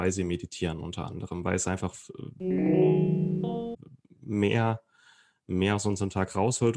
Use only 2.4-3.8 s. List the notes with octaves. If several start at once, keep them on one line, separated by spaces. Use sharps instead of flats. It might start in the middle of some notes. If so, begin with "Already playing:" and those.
Already playing: F#3
C#3
D#3
E3
F#3
G#3
A#3